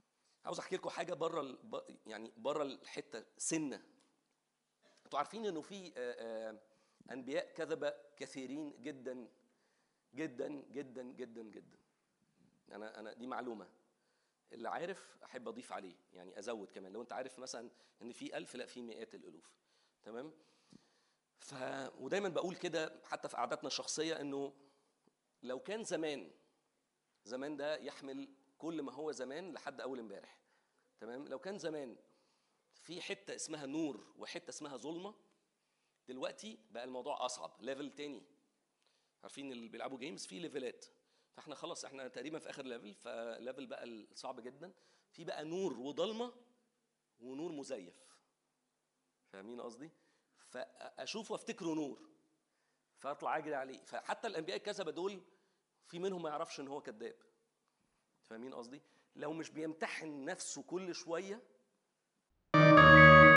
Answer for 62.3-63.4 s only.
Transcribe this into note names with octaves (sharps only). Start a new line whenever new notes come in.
D#3 D5
D#2 C#5 D#6 G#6
B6 C#7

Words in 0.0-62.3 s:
عاوز أحكي لكم حاجة بره يعني بره الحتة سنة. أنتوا عارفين انه في آه، آه، انبياء كذبه كثيرين جدا جدا جدا جدا جدا. أنا أنا دي معلومة. اللي عارف أحب أضيف عليه يعني أزود كمان. لو أنت عارف مثلا إن في ألف لا في مئات الألوف. تمام؟ ف ودايما بقول كده حتى في قعداتنا الشخصية إنه لو كان زمان زمان ده يحمل كل ما هو زمان لحد أول امبارح. تمام؟ لو كان زمان في حتة اسمها نور وحتة اسمها ظلمة دلوقتي بقى الموضوع أصعب level تاني. عارفين اللي بيلعبوا games في level ات فإحنا خلاص إحنا تقريبا في آخر level ف level بقى الصعب جدا. في بقى نور وضلمه ونور مزيف. فاهمين قصدي؟ فاشوفه وأفتكره نور. فأطلع أجري عليه. فحتى الانبياء الكذبه دول في منهم ما يعرفش إن هو كذاب. فاهمين قصدي؟ لو مش بيمتحن نفسه كل شوية